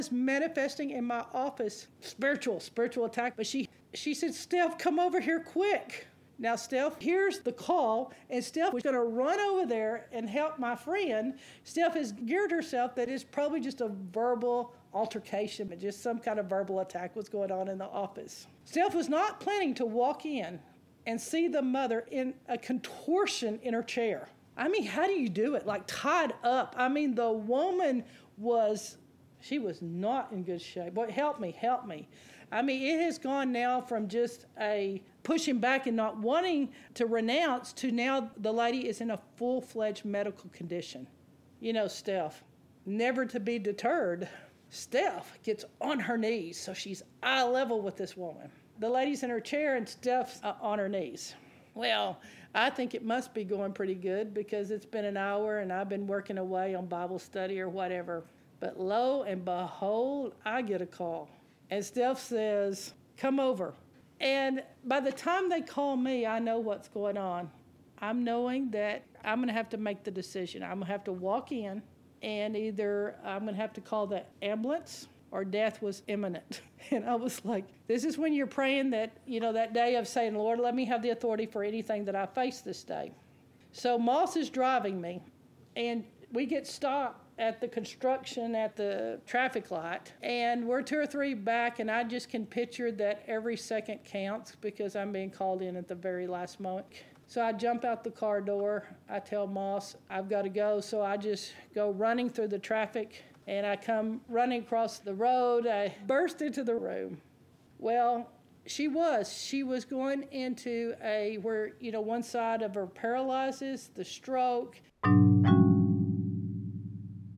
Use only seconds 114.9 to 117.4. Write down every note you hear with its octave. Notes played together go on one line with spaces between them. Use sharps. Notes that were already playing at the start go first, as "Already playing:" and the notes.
G#2 B2 F#3 D4
E3 F3 G3 G#3 C#4 F#4